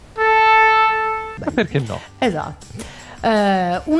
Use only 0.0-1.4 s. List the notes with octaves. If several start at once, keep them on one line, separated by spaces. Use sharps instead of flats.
A4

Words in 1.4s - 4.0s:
bello. Ma perché no? Esatto. Eh, un